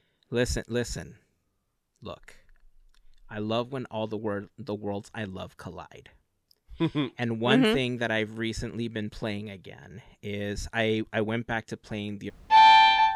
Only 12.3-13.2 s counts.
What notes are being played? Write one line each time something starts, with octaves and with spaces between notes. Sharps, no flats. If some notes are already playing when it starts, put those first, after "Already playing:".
G5 A5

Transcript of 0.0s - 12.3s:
listen, listen. Look, I love when all the word the worlds I love collide. and one Mhm. thing that I've recently been playing again is I I went back to playing the